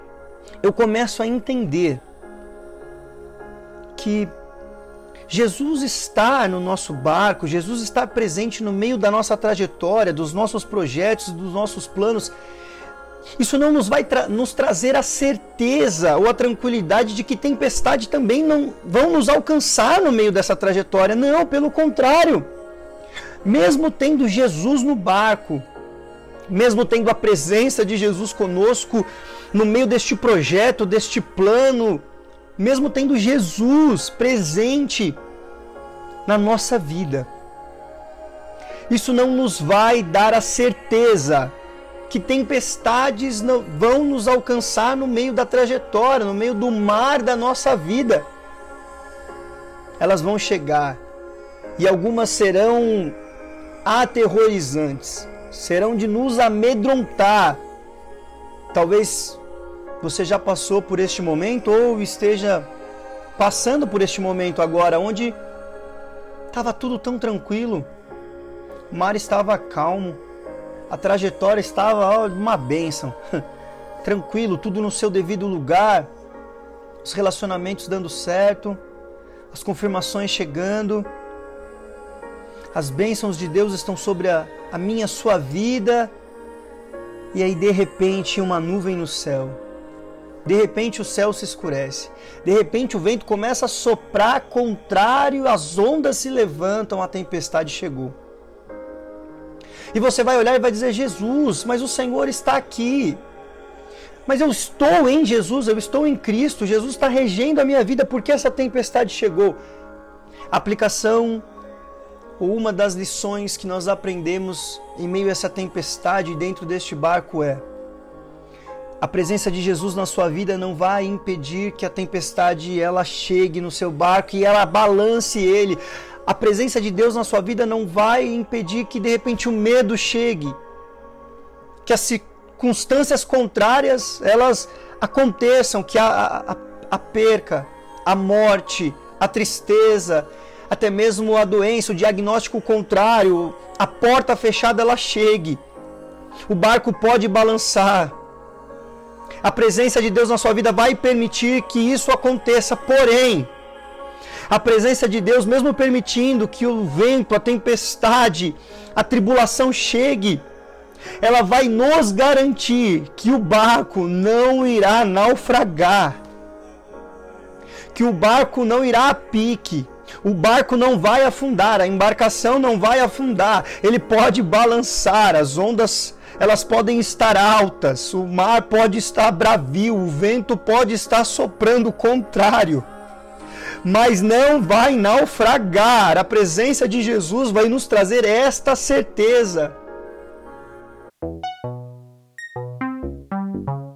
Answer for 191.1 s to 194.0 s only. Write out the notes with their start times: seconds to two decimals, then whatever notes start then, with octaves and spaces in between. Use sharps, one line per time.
191.22 E2
191.43 F#5
191.64 B2
192.38 A#6
192.56 B2
192.81 C4
193.03 C#2
193.31 G3
193.54 G1
193.67 C#3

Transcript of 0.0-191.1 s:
eu começo a entender que Jesus está no nosso barco, Jesus está presente no meio da nossa trajetória, dos nossos projetos, dos nossos planos isso não nos vai tra nos trazer a certeza ou a tranquilidade de que tempestade também não vão nos alcançar no meio dessa trajetória. Não, pelo contrário. Mesmo tendo Jesus no barco, mesmo tendo a presença de Jesus conosco no meio deste projeto, deste plano, mesmo tendo Jesus presente na nossa vida, isso não nos vai dar a certeza que tempestades não, vão nos alcançar no meio da trajetória, no meio do mar da nossa vida. Elas vão chegar e algumas serão aterrorizantes, serão de nos amedrontar. Talvez você já passou por este momento ou esteja passando por este momento agora, onde estava tudo tão tranquilo, o mar estava calmo a trajetória estava ó, uma bênção. Tranquilo, tudo no seu devido lugar, os relacionamentos dando certo, as confirmações chegando, as bênçãos de Deus estão sobre a, a minha sua vida, e aí de repente uma nuvem no céu. De repente o céu se escurece. De repente o vento começa a soprar contrário, as ondas se levantam, a tempestade chegou. E você vai olhar e vai dizer: Jesus, mas o Senhor está aqui. Mas eu estou em Jesus, eu estou em Cristo, Jesus está regendo a minha vida, porque essa tempestade chegou? aplicação ou uma das lições que nós aprendemos em meio a essa tempestade dentro deste barco é: a presença de Jesus na sua vida não vai impedir que a tempestade ela chegue no seu barco e ela balance ele a presença de Deus na sua vida não vai impedir que de repente o medo chegue, que as circunstâncias contrárias elas aconteçam, que a, a, a perca, a morte, a tristeza, até mesmo a doença, o diagnóstico contrário, a porta fechada ela chegue. O barco pode balançar. A presença de Deus na sua vida vai permitir que isso aconteça, porém, a presença de Deus, mesmo permitindo que o vento, a tempestade, a tribulação chegue, ela vai nos garantir que o barco não irá naufragar, que o barco não irá a pique, o barco não vai afundar, a embarcação não vai afundar, ele pode balançar, as ondas elas podem estar altas, o mar pode estar bravio, o vento pode estar soprando contrário mas não vai naufragar. A presença de Jesus vai nos trazer esta certeza.